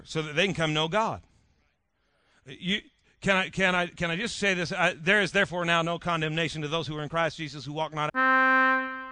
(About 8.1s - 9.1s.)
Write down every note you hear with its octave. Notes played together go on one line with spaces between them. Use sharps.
C4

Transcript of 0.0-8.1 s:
so that they can come know God. You can I can I can I just say this? I, there is therefore now no condemnation to those who are in Christ Jesus who walk not